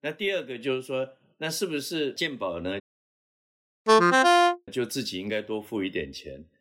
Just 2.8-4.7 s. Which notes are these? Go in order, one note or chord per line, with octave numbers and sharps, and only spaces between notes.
A3
F3
C4
F4